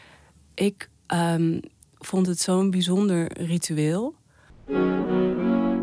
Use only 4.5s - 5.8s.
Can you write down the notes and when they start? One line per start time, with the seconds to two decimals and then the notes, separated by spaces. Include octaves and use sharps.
4.69 D#3 F#3 C#4 G#4
5.04 D#3 F#3 B3 F#4
5.39 F#3 A#3 C#4 E4